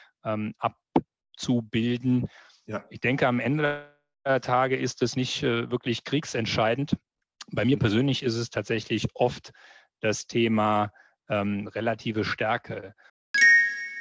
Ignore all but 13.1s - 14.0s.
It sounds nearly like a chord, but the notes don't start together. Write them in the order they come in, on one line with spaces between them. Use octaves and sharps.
G#6 C#7 A#6